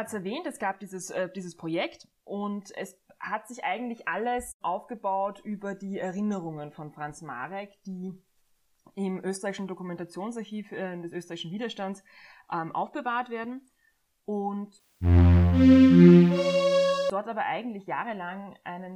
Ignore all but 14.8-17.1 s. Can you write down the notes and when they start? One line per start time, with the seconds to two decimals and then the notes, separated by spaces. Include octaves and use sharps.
15.00 F2
15.50 C4
15.88 F3
16.29 C#5